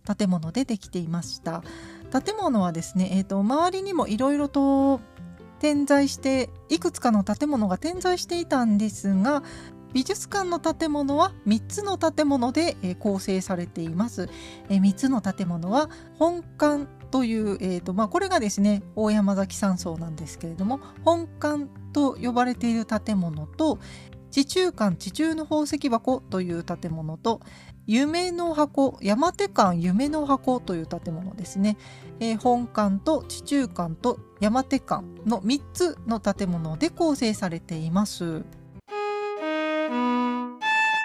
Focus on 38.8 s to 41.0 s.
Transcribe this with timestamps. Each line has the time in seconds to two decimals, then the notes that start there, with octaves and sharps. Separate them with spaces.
38.90 G#4
39.40 D#4
39.91 B3
40.63 A5